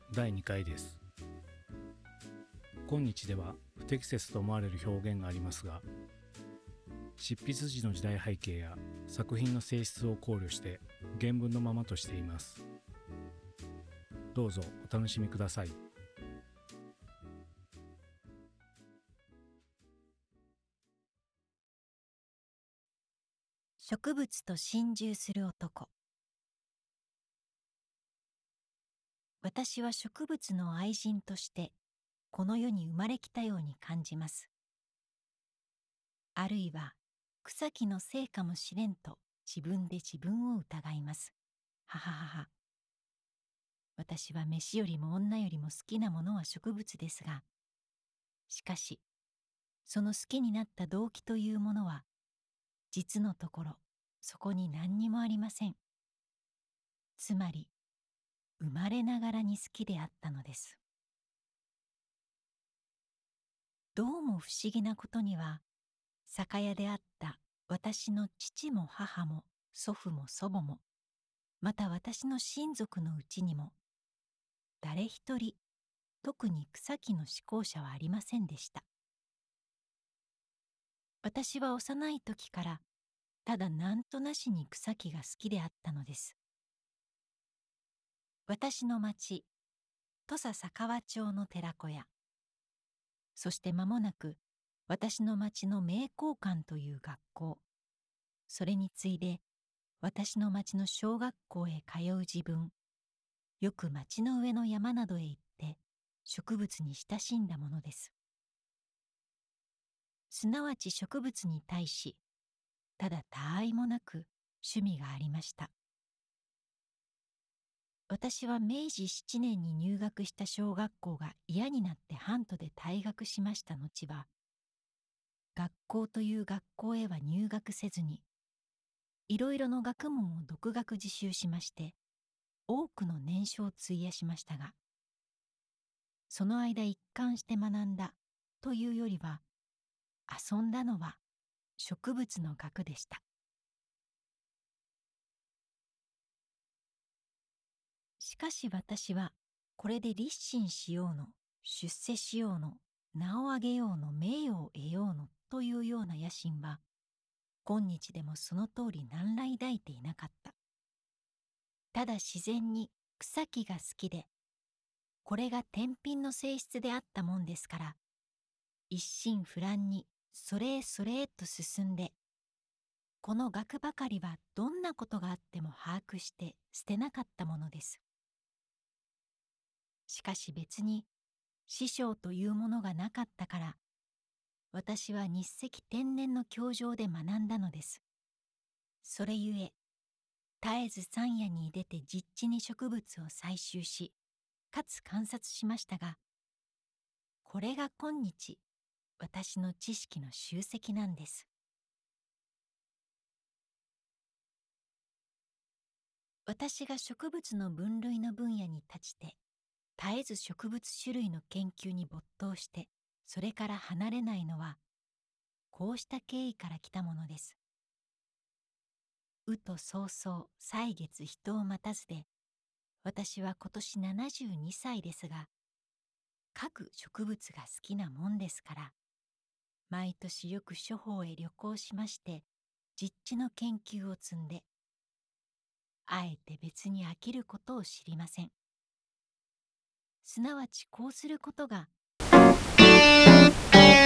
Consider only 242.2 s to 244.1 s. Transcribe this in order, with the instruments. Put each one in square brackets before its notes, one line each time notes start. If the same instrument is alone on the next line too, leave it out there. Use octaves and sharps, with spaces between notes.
[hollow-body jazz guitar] B2 F#3 A#3 C#4 F4
[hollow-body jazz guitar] A2 F#3 A3 [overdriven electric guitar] D4
[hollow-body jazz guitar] F2 C3 F3 G#3 C#4
[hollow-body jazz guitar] D2 D3 G3 [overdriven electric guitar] C#4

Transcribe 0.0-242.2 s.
第2回です。今日では不適切と思われる表現がありますが執筆時の時代背景や作品の性質を考慮して原文のままとしています。どうぞお楽しみください。植物と心中する男。私は植物の愛人としてこの世に生まれきたように感じます。あるいは草木のせいかもしれんと自分で自分を疑います。はははは。私は飯よりも女よりも好きなものは植物ですがしかしその好きになった動機というものは実のところそこに何にもありません。つまり生まれながらに好きであったのです。どうも不思議なことには酒屋であった私の父も母も祖父も祖母もまた私の親族のうちにも誰一人特に草木の思考者はありませんでした。私は幼い時からただなんとなしに草木が好きであったのです。私の町土佐佐川町の寺子屋。そして間もなく私の町の名教館という学校。それに次いで私の町の小学校へ通う自分。よく町の上の山などへ行って植物に親しんだものです。すなわち植物に対しただ他愛もなく趣味がありました。私は明治7年に入学した小学校が嫌になって半途で退学しました後は 学校という学校へは入学せずにいろいろの学問を独学自習しまして多くの年少を費やしましたがその間一貫して学んだというよりは遊んだのは植物の学でした。しかし私はこれで立身しようの出世しようの名を上げようの名誉を得ようのというような野心は今日でもその通り何ら抱いていなかった。ただ自然に草木が好きでこれが天品の性質であったもんですから一心不乱にそれへそれへと進んでこの学ばかりはどんなことがあっても把握して捨てなかったものです。しかし別に師匠というものがなかったから私は日赤天然の教場で学んだのです。それゆえ絶えず山野に出て実地に植物を採集しかつ観察しましたがこれが今日私の知識の集積なんです。私が植物の分類の分野に立ちて絶えず植物種類の研究に没頭してそれから離れないのはこうした経緯から来たものです。うと早々歳月人を待たずで 私は今年72歳ですが 各植物が好きなもんですから毎年よく処方へ旅行しまして実地の研究を積んであえて別に飽きることを知りません。すなわちこうすることが